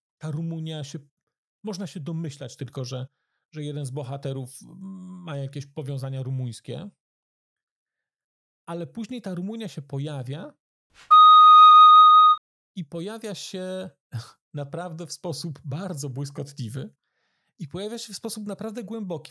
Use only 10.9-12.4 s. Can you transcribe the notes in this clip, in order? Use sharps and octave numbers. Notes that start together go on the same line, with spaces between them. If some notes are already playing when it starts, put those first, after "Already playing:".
D#6